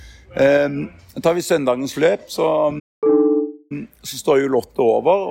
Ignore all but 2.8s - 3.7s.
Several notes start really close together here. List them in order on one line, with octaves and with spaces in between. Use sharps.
A4 D#4 D4